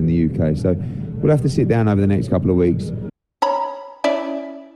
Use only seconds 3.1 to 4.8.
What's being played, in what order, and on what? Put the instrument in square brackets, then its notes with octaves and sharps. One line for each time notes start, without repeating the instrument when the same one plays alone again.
[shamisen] C#5 A#5 B5
C#4 E4 D5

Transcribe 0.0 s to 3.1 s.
in the UK. So we'll have to sit down over the next couple of weeks.